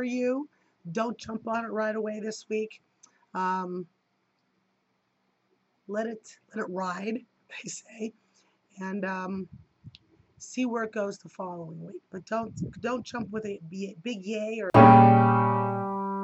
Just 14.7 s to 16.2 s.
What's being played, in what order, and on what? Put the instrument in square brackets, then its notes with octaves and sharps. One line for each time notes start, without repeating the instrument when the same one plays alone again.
[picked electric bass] A#2 A3 A#3 [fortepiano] C#3 D#4 [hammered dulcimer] G3 G4